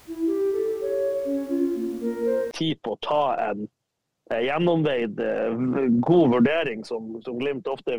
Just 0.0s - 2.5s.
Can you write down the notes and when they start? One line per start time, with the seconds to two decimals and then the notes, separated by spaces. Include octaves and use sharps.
0.08 E4
0.26 G4
0.53 A4
0.81 C#5
1.25 C#4
1.49 F4
1.75 A#3
2.01 A#4
2.25 C5